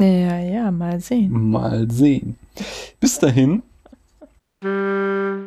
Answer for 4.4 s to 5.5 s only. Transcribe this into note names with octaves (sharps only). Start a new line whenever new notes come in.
G3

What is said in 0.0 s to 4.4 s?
Ja, ja, mal sehen. Mal sehen. Bis dahin